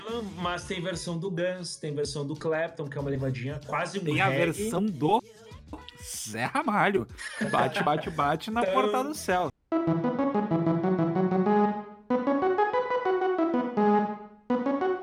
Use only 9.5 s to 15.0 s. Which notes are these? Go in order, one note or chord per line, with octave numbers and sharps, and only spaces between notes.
E4
E3
B3
C#4
G#3
E3
E3
F#3
E3
F#3
F#3
G#3
B3
C#4
F#4
G#4
B4
B4
F#4
F#4
E4
B3
G#3
B3
C#4
F#4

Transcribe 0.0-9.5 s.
Dylan, mas tem versão do Guns, tem versão do Clapton, que é uma levadinha quase um Tem a reggae. versão do Zé Ramalho. Bate, bate, bate na porta do céu.